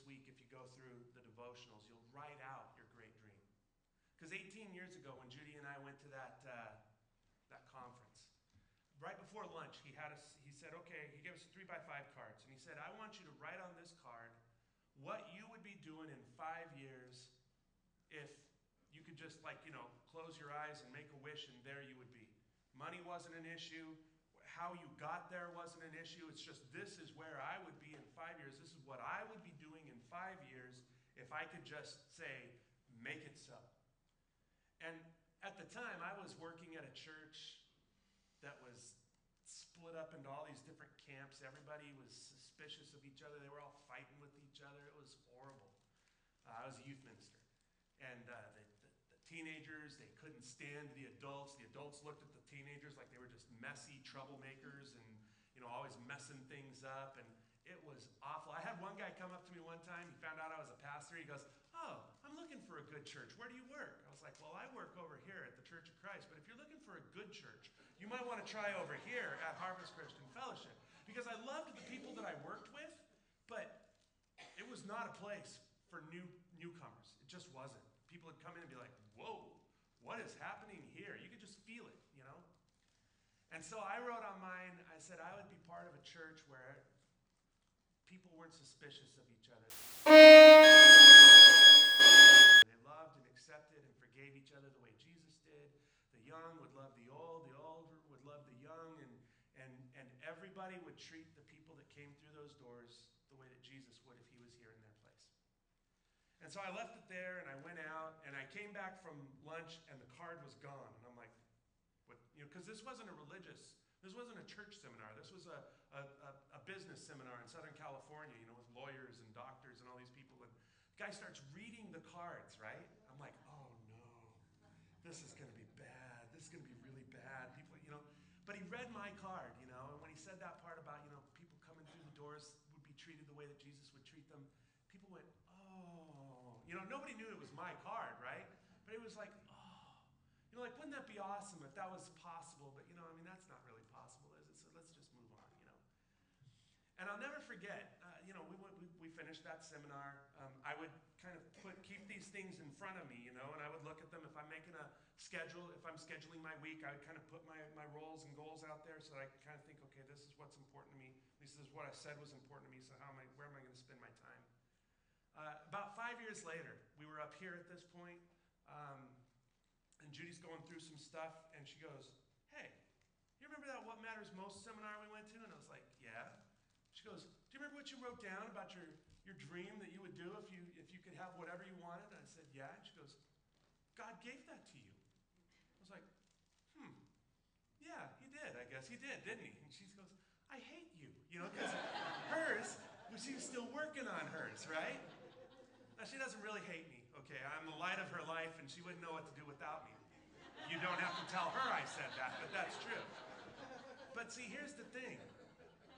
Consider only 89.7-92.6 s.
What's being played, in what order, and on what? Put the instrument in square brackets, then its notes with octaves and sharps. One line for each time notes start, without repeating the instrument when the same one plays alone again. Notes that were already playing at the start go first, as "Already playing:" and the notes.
[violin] D#4
G#6
G#6